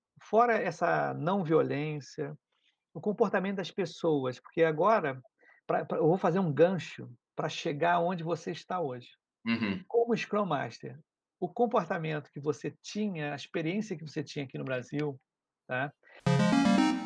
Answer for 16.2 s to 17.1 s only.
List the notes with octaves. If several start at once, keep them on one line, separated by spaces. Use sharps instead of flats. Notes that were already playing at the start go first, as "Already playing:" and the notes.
C#3 F3
F3 G#3
A#3 C#4
G3 A#3
C4 D#4